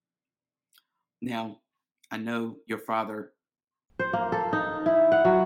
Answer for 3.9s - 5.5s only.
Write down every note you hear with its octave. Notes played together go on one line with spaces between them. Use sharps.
C5
A#3
A4
D#4
E4
F#5
F#3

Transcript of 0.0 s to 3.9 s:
Now I know your father